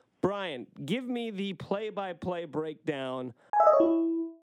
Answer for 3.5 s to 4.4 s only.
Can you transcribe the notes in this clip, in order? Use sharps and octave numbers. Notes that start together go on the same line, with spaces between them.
G#5
E5
D#5
C#5
E4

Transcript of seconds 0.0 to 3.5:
Brian, give me the play by play breakdown